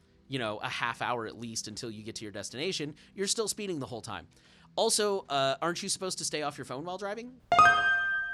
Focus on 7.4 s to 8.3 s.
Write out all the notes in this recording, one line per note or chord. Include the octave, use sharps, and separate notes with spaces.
F5
D#6
G6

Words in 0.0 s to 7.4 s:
you know, a half hour at least until you get to your destination, you're still speeding the whole time. Also, uh, aren't you supposed to stay off your phone while driving?